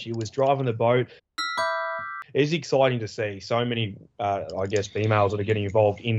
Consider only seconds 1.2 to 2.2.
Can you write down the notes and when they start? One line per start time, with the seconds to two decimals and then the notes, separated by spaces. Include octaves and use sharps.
1.38 E6 F6 B6
1.58 E5 B5 D6 G6